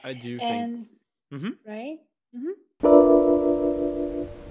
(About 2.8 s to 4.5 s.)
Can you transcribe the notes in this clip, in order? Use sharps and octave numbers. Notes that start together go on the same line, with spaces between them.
D4 F4 A#4 B4 D5 E5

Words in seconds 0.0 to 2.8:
I do think. And Mhm. right? Mm-hmm.